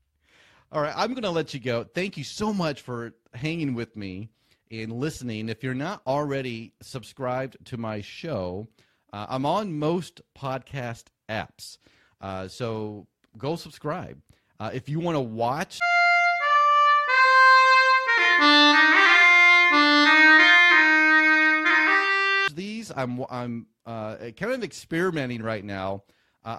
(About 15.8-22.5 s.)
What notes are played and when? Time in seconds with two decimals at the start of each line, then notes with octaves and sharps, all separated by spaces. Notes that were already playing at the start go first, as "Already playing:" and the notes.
Already playing: F5
16.42 D5
17.09 C5
18.08 A#4
18.18 F4
18.40 D4
18.73 D#4
18.96 G4
19.06 F4
19.72 D4
20.05 D#4
20.39 F4
20.71 D#4
21.65 F4
21.70 D#4
21.87 G4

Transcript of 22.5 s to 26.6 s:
these, I'm I'm uh, kind of experimenting right now. Uh,